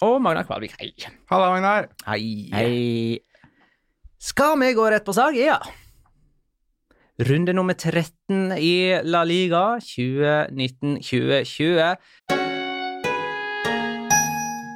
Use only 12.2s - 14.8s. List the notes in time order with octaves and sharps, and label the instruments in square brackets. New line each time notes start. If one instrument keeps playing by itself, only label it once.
[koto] C#4 F#4 [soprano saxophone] F#5
[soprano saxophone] G#4 [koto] B4
[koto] A#3 A#5
[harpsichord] G#5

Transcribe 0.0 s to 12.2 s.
Og Magnar Kvalvik, hei. Halla, Magnar. Hei. hei. Skal vi gå rett på sak? Ja. Runde nummer 13 i La Liga 2019-2020